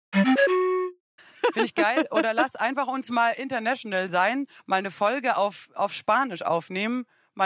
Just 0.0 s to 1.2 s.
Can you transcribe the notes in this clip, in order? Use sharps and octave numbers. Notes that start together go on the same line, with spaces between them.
G3
C4
C#5
F#4